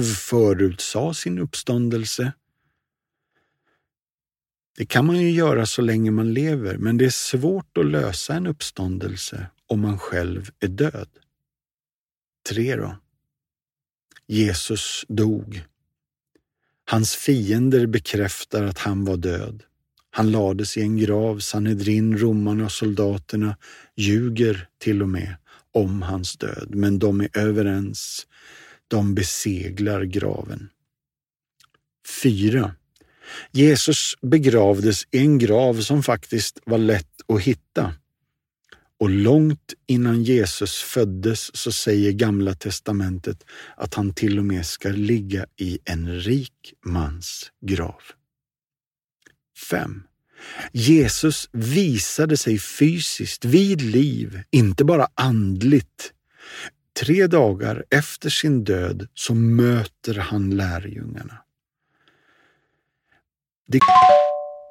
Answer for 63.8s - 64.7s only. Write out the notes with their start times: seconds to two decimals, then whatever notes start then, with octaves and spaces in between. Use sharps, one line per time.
63.81 C#6
63.88 F#5
63.95 C6
64.02 F#5
64.09 D5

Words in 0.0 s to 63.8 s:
förutsade sin uppståndelse. Det kan man ju göra så länge man lever, men det är svårt att lösa en uppståndelse om man själv är död. 3. Då. Jesus dog. Hans fiender bekräftar att han var död. Han lades i en grav, Sanhedrin, romarna och soldaterna ljuger till och med om hans död, men de är överens. De beseglar graven. 4. Jesus begravdes i en grav som faktiskt var lätt att hitta. Och långt innan Jesus föddes så säger Gamla testamentet att han till och med ska ligga i en rik mans grav. 5. Jesus visade sig fysiskt vid liv, inte bara andligt. Tre dagar efter sin död så möter han lärjungarna. Det